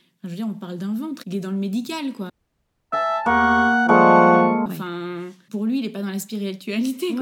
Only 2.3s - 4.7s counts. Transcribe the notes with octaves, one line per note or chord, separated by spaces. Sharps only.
E5 G#5 A5
E2 A#3 G4 F#5 C#6
F3 G3 G#3 A#3 A4 F#5 C#6